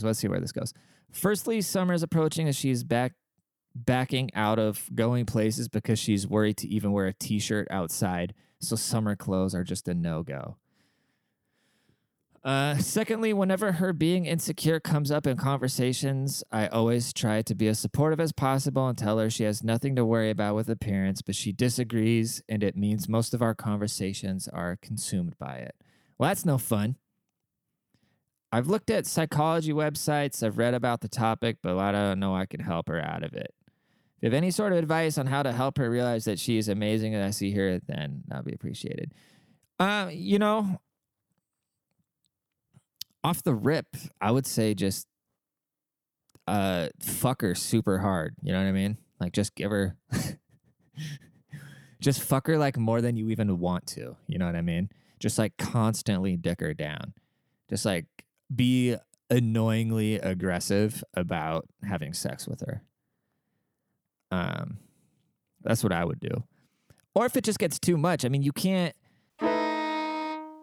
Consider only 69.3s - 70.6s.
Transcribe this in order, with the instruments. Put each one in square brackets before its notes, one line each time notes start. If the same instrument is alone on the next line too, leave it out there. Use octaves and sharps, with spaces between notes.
[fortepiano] A3 E4 B4 [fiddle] D#4